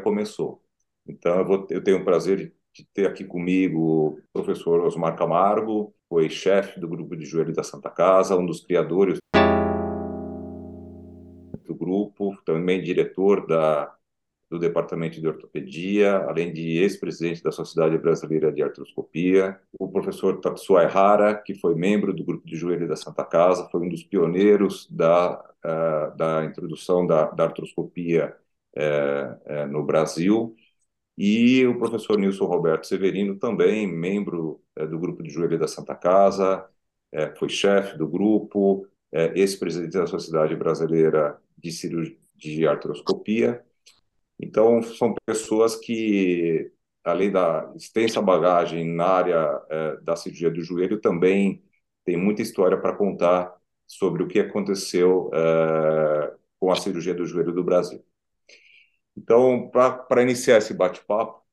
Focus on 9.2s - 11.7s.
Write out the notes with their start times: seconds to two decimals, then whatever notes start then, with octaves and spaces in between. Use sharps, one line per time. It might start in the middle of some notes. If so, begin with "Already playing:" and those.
9.34 F2 G#3 E4 G4 C#5 A5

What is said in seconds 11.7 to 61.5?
do grupo, também diretor da, do Departamento de Ortopedia, além de ex-presidente da Sociedade Brasileira de Artroscopia, o professor Tatsuai Hara, que foi membro do grupo de joelho da Santa Casa, foi um dos pioneiros da uh, da introdução da, da artroscopia uh, no Brasil, e o professor Nilson Roberto Severino, também membro do grupo de joelho da Santa Casa, foi chefe do grupo, ex-presidente da Sociedade Brasileira de Cirurgia de Artroscopia. Então, são pessoas que, além da extensa bagagem na área da cirurgia do joelho, também tem muita história para contar sobre o que aconteceu uh, com a cirurgia do joelho do Brasil. Então, para iniciar esse bate-papo,